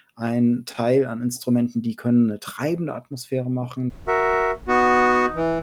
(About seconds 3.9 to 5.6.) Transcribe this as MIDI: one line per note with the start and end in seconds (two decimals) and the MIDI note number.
4.07 4.51 66
4.07 4.51 70
4.07 4.51 76
4.68 5.26 59
4.68 5.38 63
4.68 5.26 66
5.36 5.59 52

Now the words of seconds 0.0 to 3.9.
einen Teil an Instrumenten, die können eine treibende Atmosphäre machen.